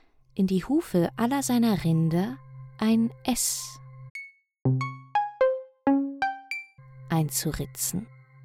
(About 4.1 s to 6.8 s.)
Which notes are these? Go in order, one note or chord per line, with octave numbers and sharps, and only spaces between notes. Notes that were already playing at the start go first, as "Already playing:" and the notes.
C#7
C3
C#6
G#5
C5
C#4
G5
D7